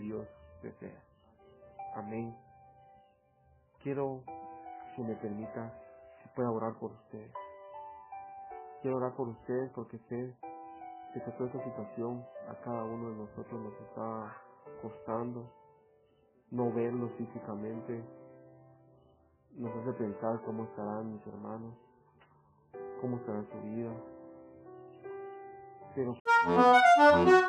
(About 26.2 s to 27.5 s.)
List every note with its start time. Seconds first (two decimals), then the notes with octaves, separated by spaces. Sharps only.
26.27 A#4
26.43 F2
26.56 B3
26.73 F#5
26.84 F5
26.98 D4
27.10 F2
27.26 F#4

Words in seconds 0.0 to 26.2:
Dios desea. Amén. Quiero que me permita que pueda orar por ustedes. Quiero orar por ustedes porque sé que toda esta situación a cada uno de nosotros nos está costando no verlos físicamente, nos hace pensar cómo estarán mis hermanos, cómo estará su vida. Pero